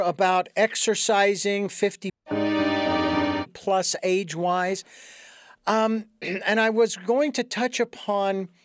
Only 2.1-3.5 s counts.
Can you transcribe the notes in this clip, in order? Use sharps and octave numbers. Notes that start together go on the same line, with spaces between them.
G#2 D#4 G4 D5
G2
F2
G2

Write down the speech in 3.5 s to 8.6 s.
plus age wise. Um, and I was going to touch upon